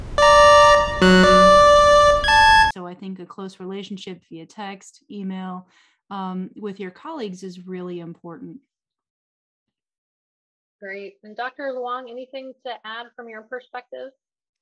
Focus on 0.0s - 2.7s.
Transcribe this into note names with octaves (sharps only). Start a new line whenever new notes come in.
D5 A#5
F#3 F#6
D5
A5 G#6